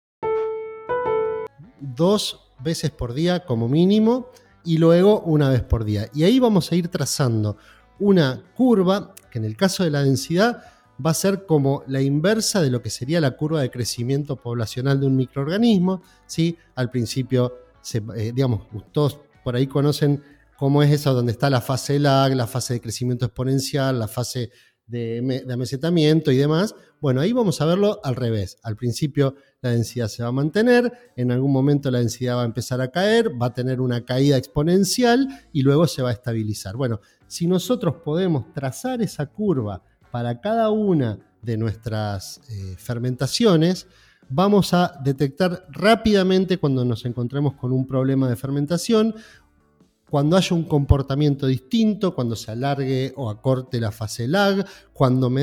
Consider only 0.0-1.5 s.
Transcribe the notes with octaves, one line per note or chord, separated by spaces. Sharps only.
A4
B4
A4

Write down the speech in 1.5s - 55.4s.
dos veces por día como mínimo y luego una vez por día. Y ahí vamos a ir trazando una curva que en el caso de la densidad va a ser como la inversa de lo que sería la curva de crecimiento poblacional de un microorganismo. ¿sí? Al principio, eh, digamos, todos por ahí conocen cómo es eso, donde está la fase lag, la fase de crecimiento exponencial, la fase de, amesetamiento y demás. Bueno, ahí vamos a verlo al revés. Al principio la densidad se va a mantener, en algún momento la densidad va a empezar a caer, va a tener una caída exponencial y luego se va a estabilizar. Bueno, si nosotros podemos trazar esa curva para cada una de nuestras eh, fermentaciones, vamos a detectar rápidamente cuando nos encontremos con un problema de fermentación cuando haya un comportamiento distinto, cuando se alargue o acorte la fase lag, cuando me